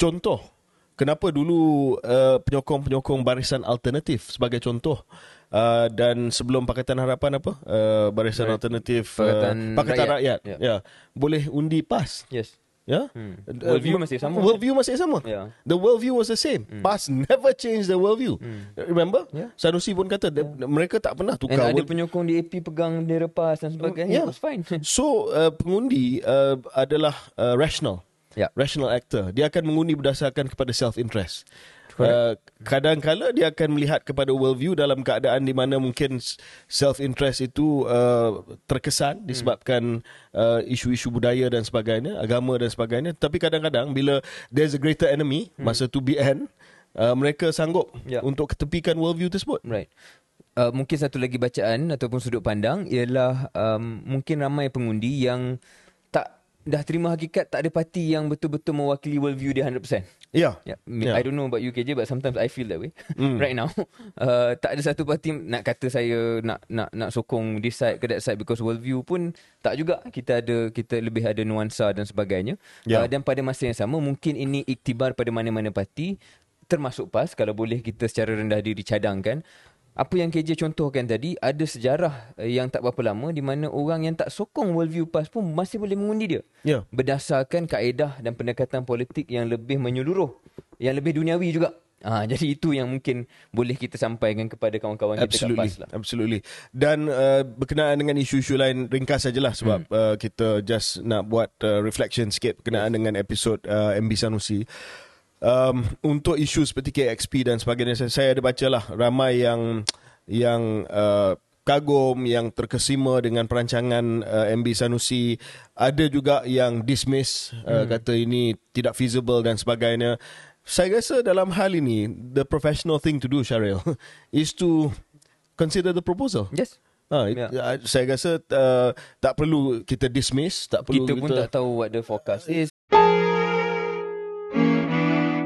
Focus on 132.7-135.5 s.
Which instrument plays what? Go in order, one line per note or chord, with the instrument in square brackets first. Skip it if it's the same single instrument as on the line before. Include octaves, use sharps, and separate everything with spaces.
[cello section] F3 A#4 [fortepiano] G#4 A5
[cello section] E3 A#3 C#4
E3 B3 D4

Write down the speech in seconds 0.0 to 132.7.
Contoh, kenapa dulu uh, penyokong-penyokong barisan alternatif sebagai contoh uh, dan sebelum Pakatan Harapan apa? Uh, barisan Right. alternatif Pakatan uh, Pakatan Rakyat. Rakyat. Ya. Ya. Boleh undi PAS. Yes. Ya. Hmm. Uh, Worldview masih sama. Worldview masih sama. Ya. The worldview was the same. PAS never changed the worldview. Remember? Ya. Sanusi pun kata yeah. mereka tak pernah And tukar ada world- penyokong DAP pegang bendera PAS dan sebagainya. Yeah. It was fine. So uh, pengundi uh, adalah uh, rational. Ya. Rational actor. Dia akan mengundi berdasarkan kepada self-interest. Uh, kadang-kala dia akan melihat kepada worldview dalam keadaan di mana mungkin s- self-interest itu uh, terkesan disebabkan uh, isu-isu budaya dan sebagainya, agama dan sebagainya. Tapi kadang-kadang bila there's a greater enemy, masa tu BN, uh, mereka sanggup Ya. untuk ketepikan worldview tersebut. Right. Uh, mungkin satu lagi bacaan ataupun sudut pandang ialah um, mungkin ramai pengundi yang tak dah terima hakikat tak ada parti yang betul-betul mewakili worldview dia 100%. Ya. Yeah, Ya. I don't know about UKJ but sometimes I feel that way Mm. right now. Uh, tak ada satu parti nak kata saya nak nak nak sokong this side ke that side because worldview pun tak juga. Kita ada kita lebih ada nuansa dan sebagainya. Ya. Uh, dan pada masa yang sama mungkin ini iktibar pada mana-mana parti termasuk PAS kalau boleh kita secara rendah diri cadangkan apa yang KJ contohkan tadi ada sejarah eh, yang tak berapa lama di mana orang yang tak sokong worldview PAS pun masih boleh mengundi dia Ya. berdasarkan kaedah dan pendekatan politik yang lebih menyeluruh, yang lebih duniawi juga. Ah, jadi itu yang mungkin boleh kita sampaikan kepada kawan-kawan kita Absolutely, kat PAS lah. absolutely. Dan uh, berkenaan dengan isu-isu lain ringkas sajalah sebab hmm. uh, kita just nak buat uh, reflection sikit berkenaan yes. dengan episod uh, MB Sanusi. Um, untuk isu seperti KXP dan sebagainya saya, saya ada bacalah ramai yang yang uh, kagum yang terkesima dengan perancangan uh, MB Sanusi. Ada juga yang dismiss uh, kata ini tidak feasible dan sebagainya. Saya rasa dalam hal ini the professional thing to do Syaril is to consider the proposal. Yes. Ha, yeah. Ya. Saya rasa uh, tak perlu kita dismiss, tak perlu Kita pun tak tahu what the forecast is.